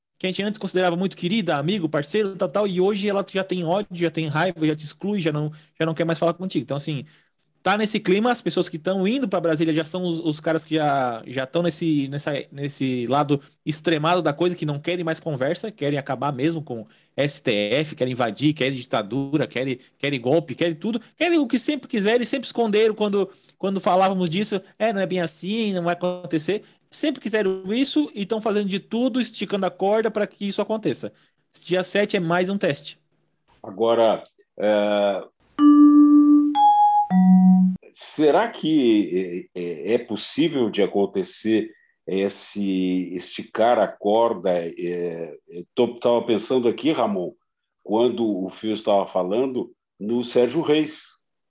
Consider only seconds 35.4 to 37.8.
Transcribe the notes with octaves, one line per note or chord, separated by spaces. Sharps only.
D4
G#5
F#3